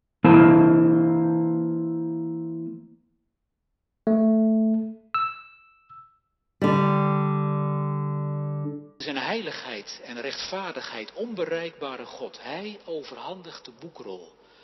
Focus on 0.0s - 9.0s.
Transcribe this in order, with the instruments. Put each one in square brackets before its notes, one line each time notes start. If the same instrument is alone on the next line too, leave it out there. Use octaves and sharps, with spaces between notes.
[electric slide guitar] E3 A#3 E4 C5 A5
[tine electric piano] A3
E6
[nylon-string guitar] D3 G3